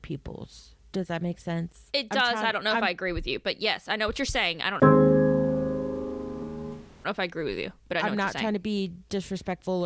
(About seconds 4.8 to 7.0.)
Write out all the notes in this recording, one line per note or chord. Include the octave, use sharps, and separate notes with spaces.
D#2 G#3 C4 G#6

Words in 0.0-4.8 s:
people's. Does that make sense? It I'm does. trying- I don't know I'm- if I agree with you, but yes, I know what you're saying. I don't